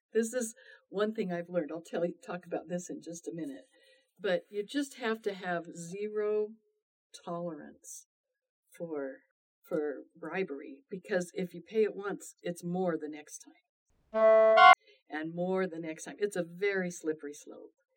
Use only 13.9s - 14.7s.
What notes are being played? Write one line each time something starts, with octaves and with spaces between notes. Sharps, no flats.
A3
F5 F#5 C6 C#6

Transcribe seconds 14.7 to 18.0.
and more the next time. It's a very slippery slope.